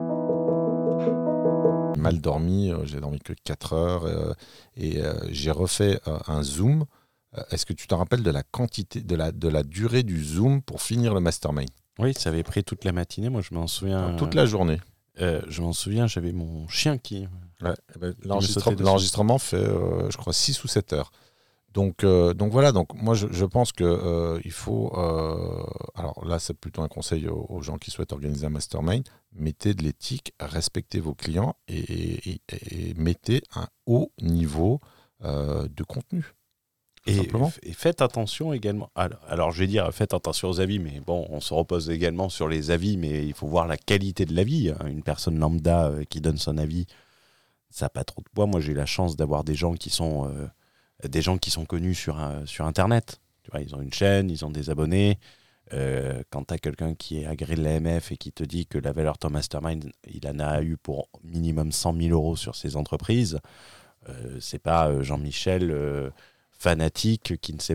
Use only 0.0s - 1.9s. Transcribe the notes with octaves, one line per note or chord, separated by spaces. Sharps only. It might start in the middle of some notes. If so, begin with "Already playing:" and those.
Already playing: E3 B3
D#4
E3
E3
B3
E3
B3
D#4
E3
E3